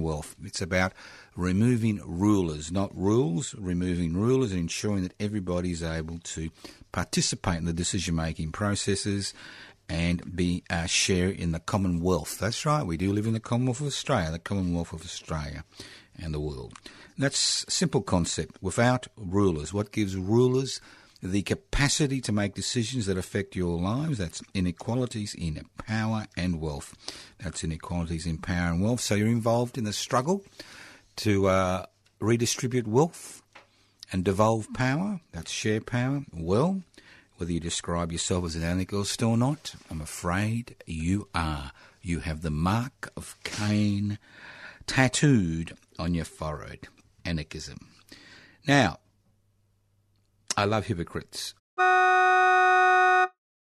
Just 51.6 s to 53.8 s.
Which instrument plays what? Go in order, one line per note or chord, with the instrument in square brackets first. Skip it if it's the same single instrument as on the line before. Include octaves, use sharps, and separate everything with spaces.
[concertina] F#4 D#6